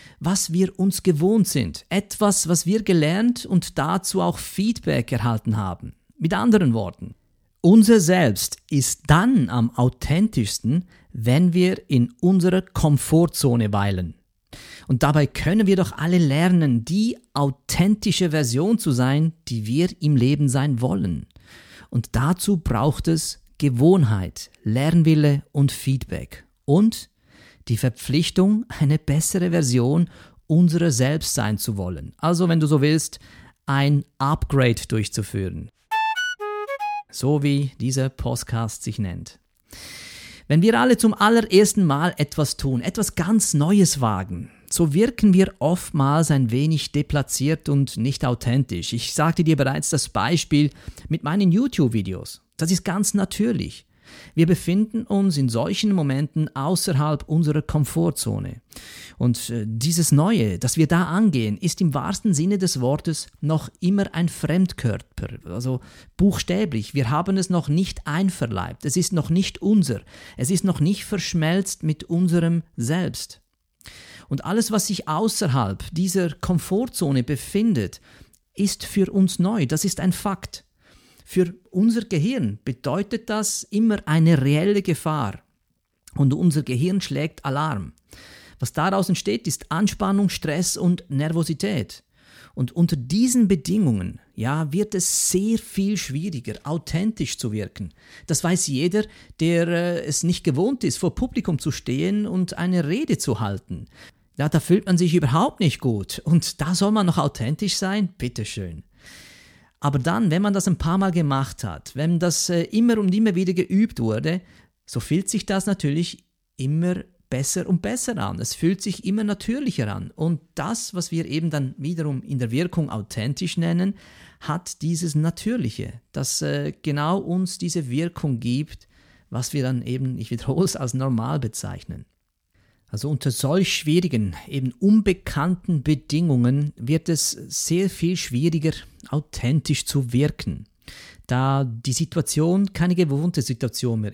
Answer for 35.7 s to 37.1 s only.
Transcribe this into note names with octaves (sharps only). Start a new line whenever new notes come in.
A5
F#6
G#4
C#5
G#5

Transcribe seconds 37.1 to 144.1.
so wie dieser Podcast sich nennt. Wenn wir alle zum allerersten Mal etwas tun, etwas ganz Neues wagen, so wirken wir oftmals ein wenig deplatziert und nicht authentisch. Ich sagte dir bereits das Beispiel mit meinen YouTube-Videos. Das ist ganz natürlich. Wir befinden uns in solchen Momenten außerhalb unserer Komfortzone. Und äh, dieses Neue, das wir da angehen, ist im wahrsten Sinne des Wortes noch immer ein Fremdkörper. Also buchstäblich, wir haben es noch nicht einverleibt, es ist noch nicht unser, es ist noch nicht verschmelzt mit unserem Selbst. Und alles, was sich außerhalb dieser Komfortzone befindet, ist für uns neu. Das ist ein Fakt. Für unser Gehirn bedeutet das immer eine reelle Gefahr. Und unser Gehirn schlägt Alarm. Was daraus entsteht, ist Anspannung, Stress und Nervosität. Und unter diesen Bedingungen, ja, wird es sehr viel schwieriger, authentisch zu wirken. Das weiß jeder, der äh, es nicht gewohnt ist, vor Publikum zu stehen und eine Rede zu halten. Ja, da fühlt man sich überhaupt nicht gut. Und da soll man noch authentisch sein? Bitteschön. Aber dann, wenn man das ein paar Mal gemacht hat, wenn das äh, immer und immer wieder geübt wurde, so fühlt sich das natürlich immer besser und besser an. Es fühlt sich immer natürlicher an. Und das, was wir eben dann wiederum in der Wirkung authentisch nennen, hat dieses Natürliche, das äh, genau uns diese Wirkung gibt, was wir dann eben, ich wiederhole es, als normal bezeichnen. Also unter solch schwierigen, eben unbekannten Bedingungen wird es sehr viel schwieriger, authentisch zu wirken da die Situation keine gewohnte Situation mehr